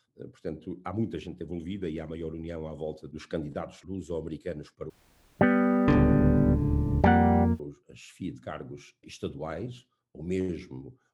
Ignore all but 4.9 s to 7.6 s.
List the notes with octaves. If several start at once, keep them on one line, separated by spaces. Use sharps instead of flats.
G3 B3
D1 C#2 D3
F2 G3 A#3 F#5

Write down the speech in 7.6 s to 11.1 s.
os, a chefia de cargos estaduais ou mesmo